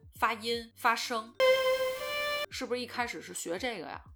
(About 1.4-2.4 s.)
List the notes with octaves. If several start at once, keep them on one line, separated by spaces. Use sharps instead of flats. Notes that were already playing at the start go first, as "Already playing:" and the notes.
Already playing: C5
D5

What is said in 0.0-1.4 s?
发音、发声？